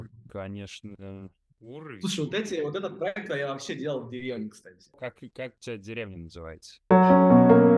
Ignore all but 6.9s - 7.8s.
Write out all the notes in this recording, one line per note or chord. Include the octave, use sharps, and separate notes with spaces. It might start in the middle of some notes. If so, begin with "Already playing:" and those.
F#3
C#4
B2
A#3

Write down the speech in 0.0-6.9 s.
конечно, уровень. Слушай, вот эти, вот этот проект я вообще делал в деревне, кстати. Как, как у тебя деревня называется?